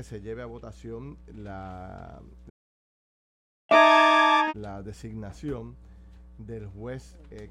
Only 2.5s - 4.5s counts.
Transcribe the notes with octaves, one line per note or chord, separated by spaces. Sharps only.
D#4 E5 A5 D6 G#6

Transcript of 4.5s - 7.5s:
designación del juez eh,